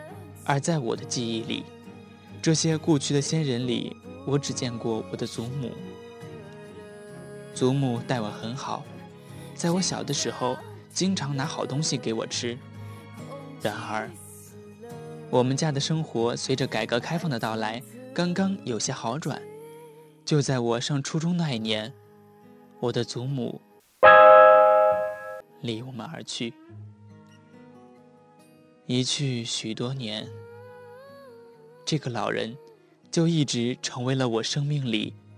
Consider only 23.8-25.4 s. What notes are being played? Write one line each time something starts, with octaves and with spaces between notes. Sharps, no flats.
C5 D#5 G#5 E6 G#6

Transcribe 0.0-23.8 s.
而在我的记忆里，这些故去的先人里。我只见过我的祖母，祖母待我很好，在我小的时候，经常拿好东西给我吃。然而，我们家的生活随着改革开放的到来，刚刚有些好转。就在我上初中那一年，我的祖母